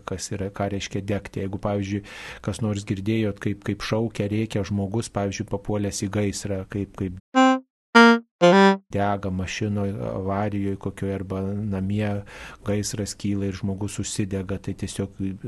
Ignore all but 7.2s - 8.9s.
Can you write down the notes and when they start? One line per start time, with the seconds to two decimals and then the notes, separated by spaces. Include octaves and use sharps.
7.36 C4
7.95 A#3
8.42 F3
8.52 G3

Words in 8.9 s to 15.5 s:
dega mašinoje, avarijoje kokioje arba namie gaisras kyla ir žmogus užsidega, tai tiesiog